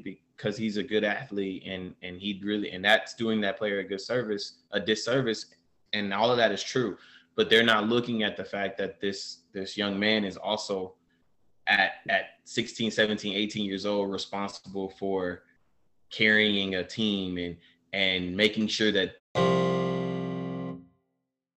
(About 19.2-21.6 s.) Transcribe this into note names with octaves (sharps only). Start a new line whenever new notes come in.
C2 C3 F3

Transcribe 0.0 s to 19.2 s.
because he's a good athlete and and he really and that's doing that player a good service a disservice and all of that is true but they're not looking at the fact that this this young man is also at at 16 17 18 years old responsible for carrying a team and and making sure that